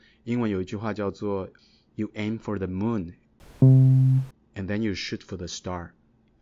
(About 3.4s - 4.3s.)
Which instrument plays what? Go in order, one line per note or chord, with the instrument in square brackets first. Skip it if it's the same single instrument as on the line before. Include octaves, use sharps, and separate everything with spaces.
[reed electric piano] C3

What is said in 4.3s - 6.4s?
and then you shoot for the star”，